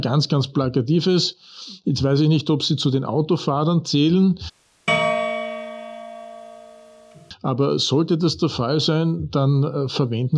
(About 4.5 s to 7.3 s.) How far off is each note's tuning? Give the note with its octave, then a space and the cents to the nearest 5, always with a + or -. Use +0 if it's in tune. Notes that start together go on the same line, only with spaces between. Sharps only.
A#3 -45 D#4 +5 C#6 +35